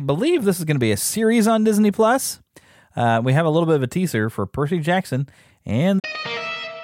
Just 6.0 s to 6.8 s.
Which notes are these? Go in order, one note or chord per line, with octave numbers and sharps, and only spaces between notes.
D#5
D#5
A#3
E5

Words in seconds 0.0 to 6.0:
believe this is going to be a series on Disney Plus. Uh, we have a little bit of a teaser for Percy Jackson and